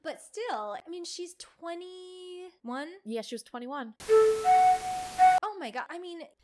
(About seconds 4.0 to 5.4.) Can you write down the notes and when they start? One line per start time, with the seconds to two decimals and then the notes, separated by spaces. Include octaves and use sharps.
4.09 A4
4.45 F#5
5.19 F#5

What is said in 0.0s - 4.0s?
But still, I mean she's 21? Yeah, she was 21.